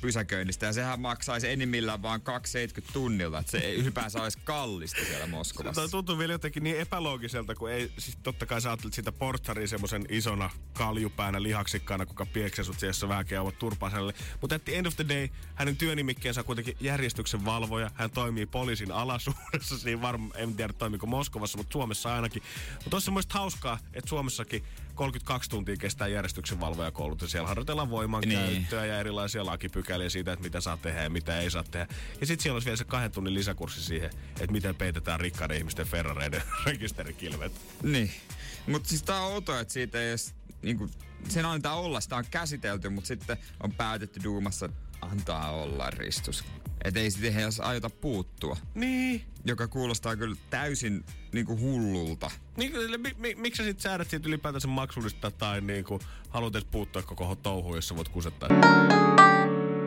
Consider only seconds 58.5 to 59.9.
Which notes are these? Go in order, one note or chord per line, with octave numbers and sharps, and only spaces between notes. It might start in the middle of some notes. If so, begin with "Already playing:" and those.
Already playing: D3 F#3 A3 C#4
A#4
G#4
G4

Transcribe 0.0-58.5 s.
pysäköinnistä. Ja sehän maksaisi enimmillään vaan 2,70 tunnilta. Että se ei ylipäänsä olisi kallista siellä Moskovassa. Tämä tuntuu vielä jotenkin niin epäloogiselta, kun ei, siis totta kai sä ajattelet sitä portsaria semmoisen isona kaljupäänä lihaksikkaana, kuka pieksee sut siellä vähän käyvät turpaselle. Mutta at the end of the day, hänen työnimikkeensä on kuitenkin järjestyksen valvoja. Hän toimii poliisin alasuudessa, siinä varmaan, en tiedä toimiko Moskovassa, mutta Suomessa ainakin. Mutta olisi semmoista hauskaa, että Suomessakin 32 tuntia kestää järjestyksen valvojakoulutus. Siellä harjoitellaan voimankäyttöä niin. ja erilaisia lakipykäliä siitä, että mitä saa tehdä ja mitä ei saa tehdä. Ja sitten siellä olisi vielä se kahden tunnin lisäkurssi siihen, että miten peitetään rikkaiden ihmisten Ferrareiden rekisterikilvet. Niin. Mutta siis tää on outoa, että siitä ei edes, niinku, sen antaa olla, sitä on käsitelty, mutta sitten on päätetty duumassa, että antaa olla ristus. Että ei sitten edes aiota puuttua. Niin. Joka kuulostaa kyllä täysin niinku hullulta. Niin, mi, mi, miksi sä sitten säädät siitä ylipäätänsä maksullista tai niinku haluat edes puuttua koko touhuun, jos sä voit kusettaa